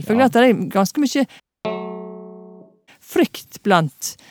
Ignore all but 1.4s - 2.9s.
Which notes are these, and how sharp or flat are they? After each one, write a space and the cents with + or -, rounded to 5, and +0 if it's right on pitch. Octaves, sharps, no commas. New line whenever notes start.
F#3 +0 A3 -30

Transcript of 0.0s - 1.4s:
For det er det er ganske mye